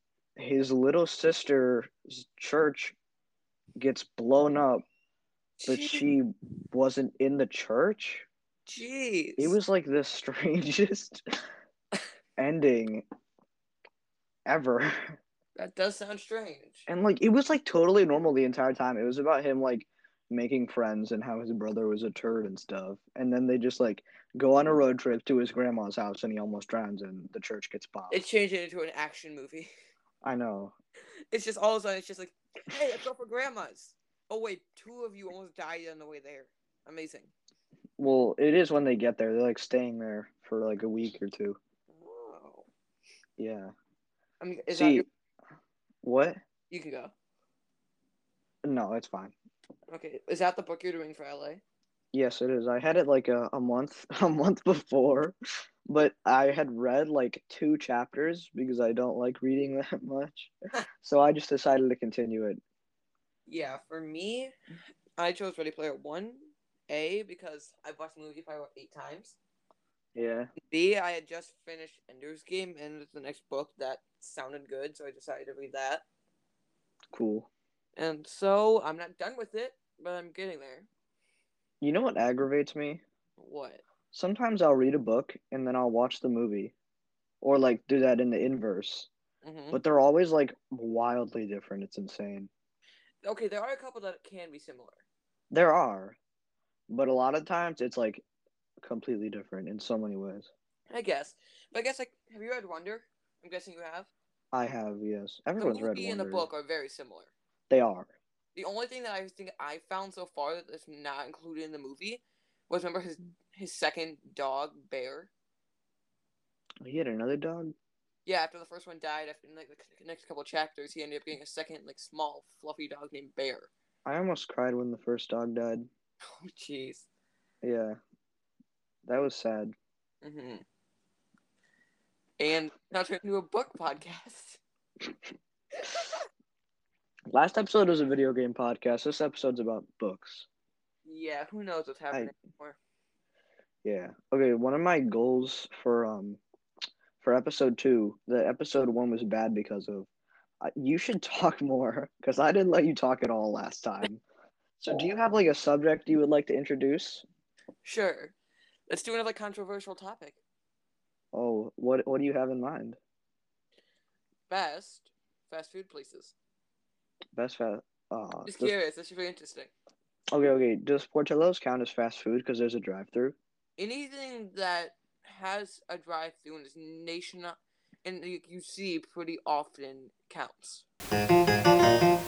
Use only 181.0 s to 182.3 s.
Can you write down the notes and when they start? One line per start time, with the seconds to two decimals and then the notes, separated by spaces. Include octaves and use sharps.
181.12 G#2
181.29 F3
181.48 G#2 G#4
181.65 F3 D4
181.79 F4
181.83 A#2 D#4
182.01 F3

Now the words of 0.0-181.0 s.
his little sister's church gets blown up, but she wasn't in the church. Jeez. It was like the strangest ending ever. That does sound strange. And like it was like totally normal the entire time. It was about him like making friends and how his brother was a turd and stuff. And then they just like go on a road trip to his grandma's house and he almost drowns and the church gets bombed. It changed it into an action movie. I know. It's just all of a sudden it's just like, hey, let's go for grandma's. Oh wait, two of you almost died on the way there. Amazing. Well, it is when they get there. They're like staying there for like a week or two. Wow. Yeah. I mean, is that See your, what? you can go. No, it's fine. Okay, is that the book you're doing for LA? Yes, it is. I had it like a, a month a month before, but I had read like two chapters because I don't like reading that much. so I just decided to continue it. Yeah, for me, I chose Ready Player One, A because I've watched the movie probably eight times. Yeah. B, I had just finished Ender's Game and the next book that sounded good, so I decided to read that. Cool. And so I'm not done with it, but I'm getting there. You know what aggravates me? What? Sometimes I'll read a book and then I'll watch the movie or like do that in the inverse. hmm But they're always like wildly different. It's insane. Okay, there are a couple that can be similar. There are, but a lot of times it's like completely different in so many ways. I guess. But I guess like have you read Wonder? I'm guessing you have. I have, yes. The Everyone's read movie and the book are very similar. They are. The only thing that I think I found so far that is not included in the movie was remember his his second dog, Bear. He had another dog? Yeah, after the first one died, after in like the next couple chapters, he ended up getting a second like small fluffy dog named Bear. I almost cried when the first dog died. Oh jeez. Yeah. That was sad. hmm And now turn into a book podcast. Last episode was a video game podcast. This episode's about books. Yeah, who knows what's happening anymore. Yeah. Okay, one of my goals for um for episode 2, the episode 1 was bad because of uh, you should talk more cuz I didn't let you talk at all last time. So do you have like a subject you would like to introduce? Sure. Let's do another controversial topic. Oh, what what do you have in mind? Best fast food places. Best fast uh Just curious. This should be interesting. Okay, okay. Does Portillo's count as fast food because there's a drive-through? Anything that has a drive-through and is nation and you, you see pretty often counts.